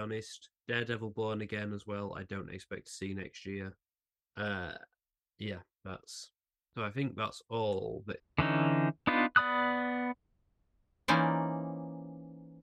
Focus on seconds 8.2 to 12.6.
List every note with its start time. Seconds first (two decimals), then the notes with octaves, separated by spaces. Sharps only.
8.38 D3 E3 C#4 D#4
9.07 B3 D4 D#4 F4 B4
9.36 B3 D5 B5 D#6 F#6
11.08 E3 A#3 C#4 D#4 C5 D5